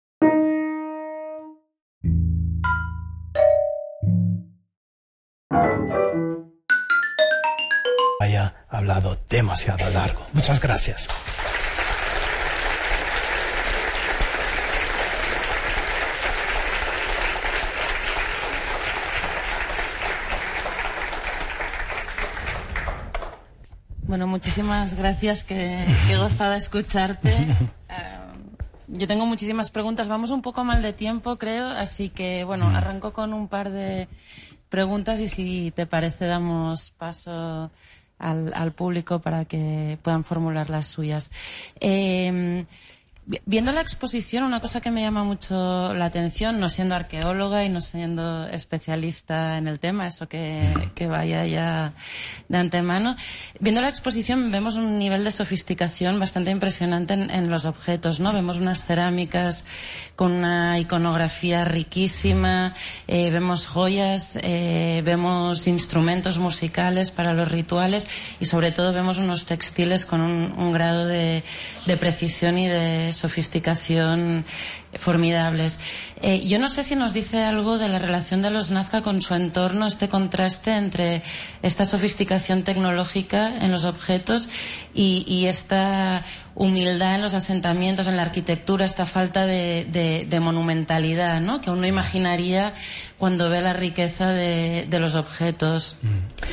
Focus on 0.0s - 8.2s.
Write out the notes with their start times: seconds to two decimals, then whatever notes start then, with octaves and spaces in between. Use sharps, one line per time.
0.22 D#4
2.04 A1 E2
2.64 B5 F6
3.35 D5 D#5 F#5
4.02 G#2 F3
5.51 G1 D#2 F5
5.63 G#2 G#3 A4 C#5 B6
5.75 D#1
5.90 G4 B4 C#5 D5 E5
6.12 E3
6.70 F#6
6.90 F6
7.03 A6
7.19 D#5
7.31 G6
7.44 A#5
7.59 F7
7.71 G#6
7.85 B4
7.99 C6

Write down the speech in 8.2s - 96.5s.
haya hablado demasiado largo. Muchas gracias. Bueno, muchísimas gracias. Qué, qué gozada escucharte. Yo tengo muchísimas preguntas. Vamos un poco mal de tiempo, creo, así que bueno, mm. arranco con un par de, preguntas y si te parece damos paso al, al público para que puedan formular las suyas. Eh, Viendo la exposición, una cosa que me llama mucho la atención, no siendo arqueóloga y no siendo especialista en el tema, eso que, que vaya ya de antemano, viendo la exposición vemos un nivel de sofisticación bastante impresionante en, los objetos, ¿no? Vemos unas cerámicas con una iconografía riquísima, eh, vemos joyas, eh, vemos instrumentos musicales para los rituales y sobre todo vemos unos textiles con un, un grado de, de precisión y de sofisticación formidables. Eh, yo no sé si nos dice algo de la relación de los Nazca con su entorno, este contraste entre esta sofisticación tecnológica en los objetos y, esta humildad en los asentamientos, en la arquitectura, esta falta de, de, de monumentalidad, ¿no? Que uno imaginaría cuando ve la riqueza de, de los objetos.